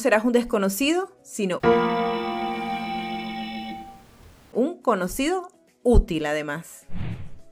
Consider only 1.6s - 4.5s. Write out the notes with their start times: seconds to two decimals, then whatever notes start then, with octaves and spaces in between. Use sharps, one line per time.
1.63 F3 F#3 A3 A#3 E4 G5 B5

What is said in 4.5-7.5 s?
un conocido útil además.